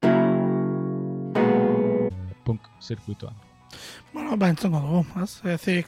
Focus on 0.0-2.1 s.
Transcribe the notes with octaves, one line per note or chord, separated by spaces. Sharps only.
C#3 F#3 A#3 E4
B1 A#2 G#3 B3 F#4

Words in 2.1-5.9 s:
punk zirkuitoan. Bueno, ba, entzongo dugu, az? E, zirik